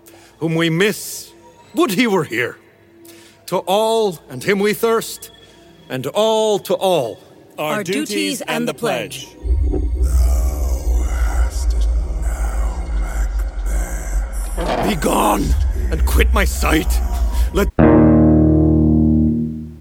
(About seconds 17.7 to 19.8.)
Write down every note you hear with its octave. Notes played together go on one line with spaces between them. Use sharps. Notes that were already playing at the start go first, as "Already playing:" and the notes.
D#2 A#2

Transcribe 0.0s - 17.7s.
whom we miss. Would he were here. To all and him we thirst, and all to all. Our, Our duties, duties and, and the pledge. Be gone and quit my sight. Let